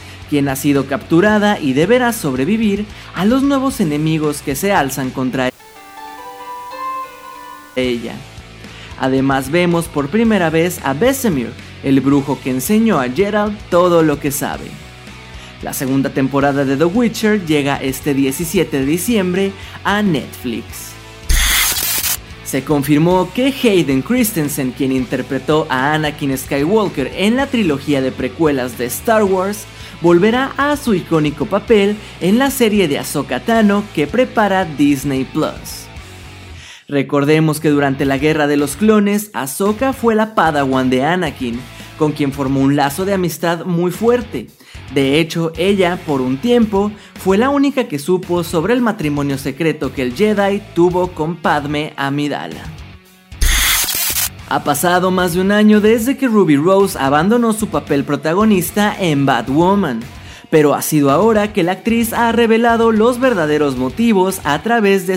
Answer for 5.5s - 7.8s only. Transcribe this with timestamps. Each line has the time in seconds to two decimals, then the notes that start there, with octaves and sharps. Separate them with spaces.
5.59 A4 A5
5.75 D4 G4 G5
5.97 A4 A5
6.07 G4
6.17 B4 B5
6.39 D4 B4 B5
6.71 D4 C5 C6
7.03 D4 B4 B5
7.24 B4 B5
7.35 D4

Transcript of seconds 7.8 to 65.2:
ella. Además vemos por primera vez a Besemir, el brujo que enseñó a Gerald todo lo que sabe. La segunda temporada de The Witcher llega este 17 de diciembre a Netflix. Se confirmó que Hayden Christensen, quien interpretó a Anakin Skywalker en la trilogía de precuelas de Star Wars, volverá a su icónico papel en la serie de Ahsoka Tano que prepara Disney Plus. Recordemos que durante la Guerra de los Clones, Ahsoka fue la Padawan de Anakin, con quien formó un lazo de amistad muy fuerte, de hecho, ella, por un tiempo, fue la única que supo sobre el matrimonio secreto que el Jedi tuvo con Padme Amidala. Ha pasado más de un año desde que Ruby Rose abandonó su papel protagonista en Batwoman, pero ha sido ahora que la actriz ha revelado los verdaderos motivos a través de